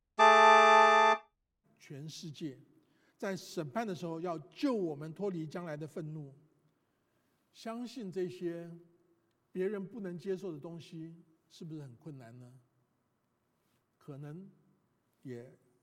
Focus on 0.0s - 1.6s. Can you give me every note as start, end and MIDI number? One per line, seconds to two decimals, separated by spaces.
0.19 1.13 57
0.19 1.13 68
0.19 1.13 81
0.19 1.13 86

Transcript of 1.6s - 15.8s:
全世界，在审判的时候要救我们脱离将来的愤怒。相信这些别人不能接受的东西，是不是很困难呢？可能也